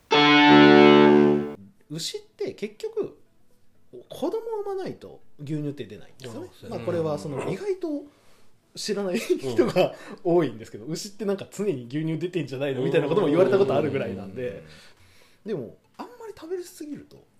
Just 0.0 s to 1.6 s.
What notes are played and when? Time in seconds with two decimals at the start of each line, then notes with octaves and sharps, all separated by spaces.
0.12 D4 A4
0.50 D2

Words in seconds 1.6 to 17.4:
牛って結局子供を産まないと牛乳って出ないんですよね。うんまあ、これはその意外と知らない人が多いんですけど牛ってなんか常に牛乳出てんじゃないの？みたいなことも言われたことあるぐらいなんで。でもあんまり食べ過ぎると